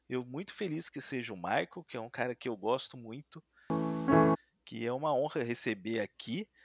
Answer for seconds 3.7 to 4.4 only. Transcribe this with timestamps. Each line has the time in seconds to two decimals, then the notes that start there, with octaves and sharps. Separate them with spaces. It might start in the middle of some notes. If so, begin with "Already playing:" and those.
Already playing: E3 A3 C#4
4.08 E3 A3 C#4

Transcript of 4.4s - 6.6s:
que é uma honra receber aqui